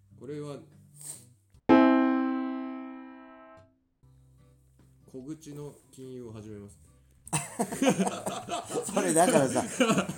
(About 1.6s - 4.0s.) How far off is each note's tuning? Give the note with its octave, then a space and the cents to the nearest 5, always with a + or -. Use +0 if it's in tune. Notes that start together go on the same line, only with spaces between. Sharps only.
C4 +0 E4 -25 G#5 +35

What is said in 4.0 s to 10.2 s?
小口の金融を始めます。それだからさ